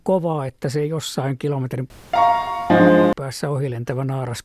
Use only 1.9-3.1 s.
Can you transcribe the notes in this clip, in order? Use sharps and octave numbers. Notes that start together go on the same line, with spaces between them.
F5 A#5 C#6
F3 G#3 D4 D#4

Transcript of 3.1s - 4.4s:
päässä ohilentävä naaras